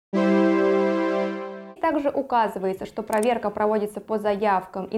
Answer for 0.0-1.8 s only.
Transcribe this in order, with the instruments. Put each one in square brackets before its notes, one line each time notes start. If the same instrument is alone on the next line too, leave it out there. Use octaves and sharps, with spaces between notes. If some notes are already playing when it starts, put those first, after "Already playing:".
[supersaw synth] G3 E4 G4 C5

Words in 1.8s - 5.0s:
также указывается, что проверка проводится по заявкам и